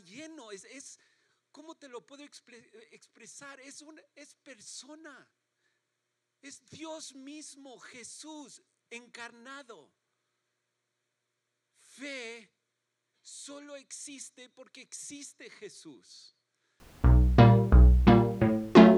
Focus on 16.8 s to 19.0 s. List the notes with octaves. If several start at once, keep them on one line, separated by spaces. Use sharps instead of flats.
B1
A#2 G3 A#3
B1
A#2 G3 A#3
A2
F#3 A3 C#4 F4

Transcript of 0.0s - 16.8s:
lleno, es, es ¿cómo te lo puedo expre- expresar? Es, un, es persona. Es Dios mismo, Jesús encarnado. Fe solo existe porque existe Jesús.